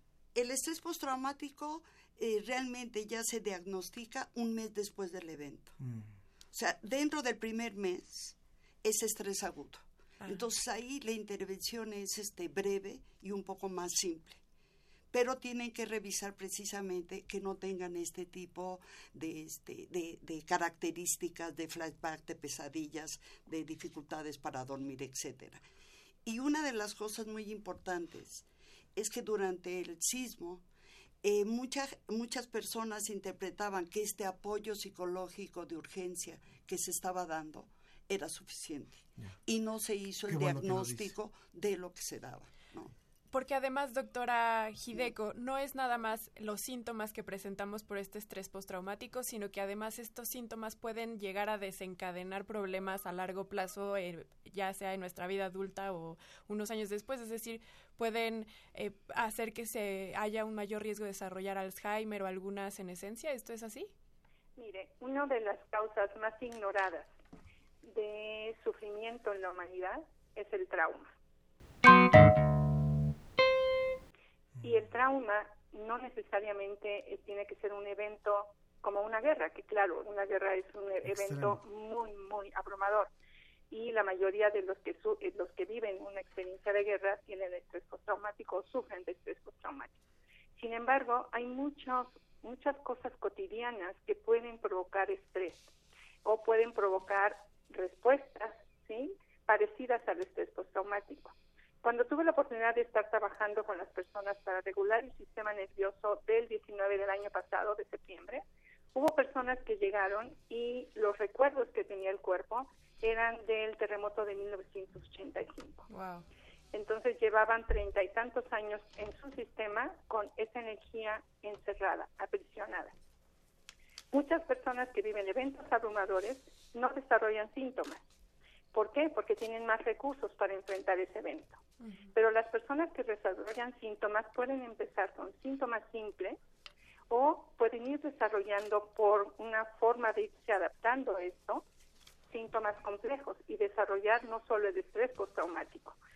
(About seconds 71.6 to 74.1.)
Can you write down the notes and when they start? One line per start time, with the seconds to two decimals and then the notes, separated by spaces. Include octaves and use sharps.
71.84 F#3 B3 C6 G6 C#7
72.13 D#2 G#2 D3 D#5 F#5 B6
72.37 D2
73.39 C5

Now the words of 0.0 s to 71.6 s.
el estrés postraumático eh, realmente ya se diagnostica un mes después del evento. Mm. O sea, dentro del primer mes es estrés agudo. Ah. Entonces ahí la intervención es este, breve y un poco más simple pero tienen que revisar precisamente que no tengan este tipo de, este, de, características de flashback, de pesadillas, de dificultades para dormir, etcétera. Y una de las cosas muy importantes es que durante el sismo eh, muchas, muchas personas interpretaban que este apoyo psicológico de urgencia que se estaba dando era suficiente y no se hizo el diagnóstico de lo que se daba. Porque además, doctora Hideko, no es nada más los síntomas que presentamos por este estrés postraumático, sino que además estos síntomas pueden llegar a desencadenar problemas a largo plazo, eh, ya sea en nuestra vida adulta o unos años después. Es decir, pueden eh, hacer que se haya un mayor riesgo de desarrollar Alzheimer o alguna senescencia. ¿Esto es así? Mire, una de las causas más ignoradas de sufrimiento en la humanidad es el trauma.